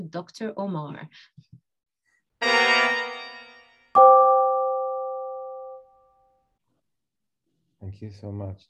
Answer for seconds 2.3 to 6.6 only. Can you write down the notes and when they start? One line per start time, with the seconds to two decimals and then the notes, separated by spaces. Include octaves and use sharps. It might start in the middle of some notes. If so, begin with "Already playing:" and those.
2.42 C3 A#3 B3 A#5
3.95 C5 G5 D6